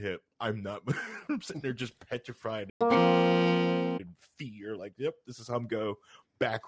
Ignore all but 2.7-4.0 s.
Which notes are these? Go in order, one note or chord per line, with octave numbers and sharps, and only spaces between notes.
A#3
F3 C4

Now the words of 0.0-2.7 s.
hip. I'm not. I'm sitting there just petrified